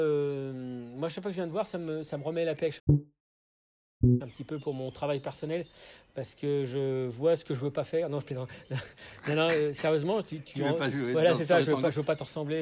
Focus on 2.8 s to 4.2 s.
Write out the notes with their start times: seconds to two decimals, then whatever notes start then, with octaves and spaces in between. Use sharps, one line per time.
2.89 D3
4.03 B2